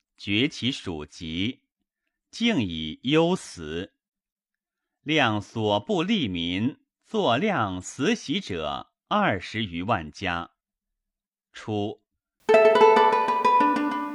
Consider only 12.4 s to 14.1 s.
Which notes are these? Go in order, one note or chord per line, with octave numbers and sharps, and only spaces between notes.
A4
E5
A4
B4
A4
B4 D5
B4
B4
B4
D4
D4
D4